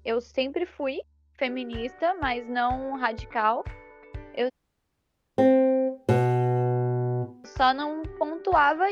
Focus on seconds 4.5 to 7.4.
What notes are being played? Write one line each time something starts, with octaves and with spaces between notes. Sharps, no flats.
C4
B2